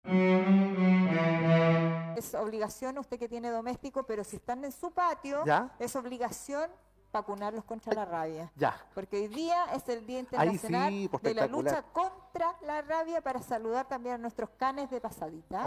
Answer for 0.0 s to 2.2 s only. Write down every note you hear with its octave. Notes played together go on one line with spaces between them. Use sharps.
F#3
G3
F#3
E3
E3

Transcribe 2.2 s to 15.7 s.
es obligación, usted que tiene doméstico, pero si están en su patio, es obligación vacunarlos contra la rabia. Ya. Porque hoy día es el Día Internacional pues, de la lucha contra la rabia para saludar también a nuestros canes de pasadita.